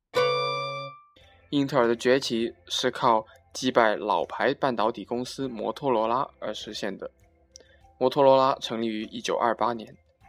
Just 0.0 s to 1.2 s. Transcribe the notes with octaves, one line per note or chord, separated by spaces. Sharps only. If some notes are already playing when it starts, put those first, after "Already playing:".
C#3 B4 C#5 D6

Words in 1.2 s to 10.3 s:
英特尔的崛起是靠击败老牌半导体公司摩托罗拉而实现的。摩托罗拉成立于1928年，